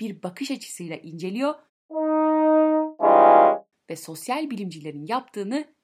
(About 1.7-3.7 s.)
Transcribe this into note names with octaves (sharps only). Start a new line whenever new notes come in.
D#4
E3 G3 G#3 C#4 D#4 F4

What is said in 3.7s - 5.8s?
ve sosyal bilimcilerin yaptığını